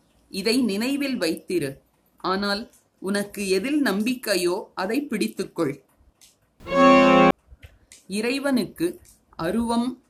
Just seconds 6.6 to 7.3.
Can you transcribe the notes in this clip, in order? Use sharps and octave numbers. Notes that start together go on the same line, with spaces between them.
F3 G#3 C4 C#5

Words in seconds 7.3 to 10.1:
இறைவனுக்கு அருவம்